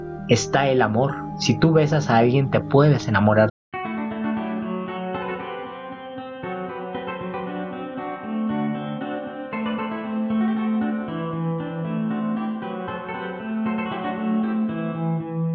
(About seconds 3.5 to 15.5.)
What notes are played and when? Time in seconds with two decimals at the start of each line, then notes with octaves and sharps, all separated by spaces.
3.74 F#4
3.85 A3 E4
3.98 D4
4.11 A3 E4
4.24 D4 F#4
4.37 F#3 E4 G4
4.62 F#3
4.88 F#3 F#4 A4
5.14 C4 A4
5.22 B4
5.28 F#4 A4
5.40 C4 G4 B4
5.66 C4
5.92 C4
6.18 C4
6.43 F#3 F#4 A4
6.68 F#3 G4 B4
6.95 C4 G4 B4
7.07 A4 C5
7.21 F#3
7.34 G4 B4
7.46 C4 D4 F#4
7.73 C4
7.97 C4 D4 F#4
8.23 A3
8.49 D3 D4 F#4
8.75 C4
9.01 C4 D4 F#4
9.27 C4
9.53 A3 A4 C5
9.66 B4 D5
9.78 A3 A4 C5
9.91 E4
10.05 C4
10.30 A3
10.41 F#4
10.48 G4
10.56 C4 F#4 A4
10.81 C4 D4 F#4
11.08 E3 E4
11.33 E3
11.60 C4 D4
11.85 A3 E4
12.10 C4 D4 F#4
12.36 C4 E4 G4
12.62 F#3 G4 B4
12.88 F#3 A4 C5
13.09 A4
13.14 C4 G4 B4
13.40 A3
13.66 F#3 A4 C5
13.78 A4 C5
13.86 F#4
13.91 F#3 E4 G4
14.04 D4 F#4
14.18 A3
14.43 C4 E4 G4
14.69 E3 E4
14.95 E3
15.20 E3